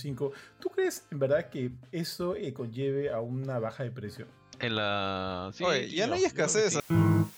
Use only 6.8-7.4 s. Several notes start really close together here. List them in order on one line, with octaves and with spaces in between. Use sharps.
E3 G#2 D#3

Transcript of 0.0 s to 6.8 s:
5. ¿Tú crees en verdad que eso eh, conlleve a una baja de precio? En la. sí, Oye, ya no hay escasez, sí.